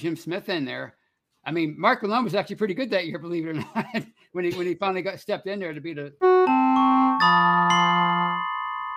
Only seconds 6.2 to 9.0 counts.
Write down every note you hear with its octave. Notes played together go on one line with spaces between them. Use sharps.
F#4
C4 A5
C#6
F3 B5 D#6 A6
C6 C7 F#7